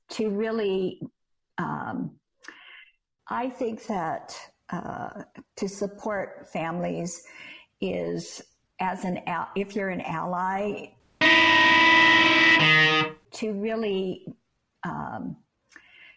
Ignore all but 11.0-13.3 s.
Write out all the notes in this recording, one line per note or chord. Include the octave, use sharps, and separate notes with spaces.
D#4 E4
D#3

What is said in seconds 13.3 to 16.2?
to really um,